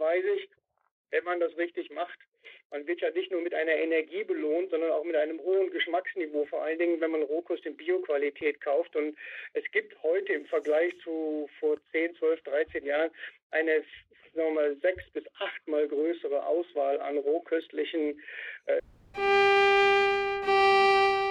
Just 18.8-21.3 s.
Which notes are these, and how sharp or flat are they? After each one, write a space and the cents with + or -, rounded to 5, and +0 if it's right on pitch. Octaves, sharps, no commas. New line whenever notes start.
G4 +25
G4 +0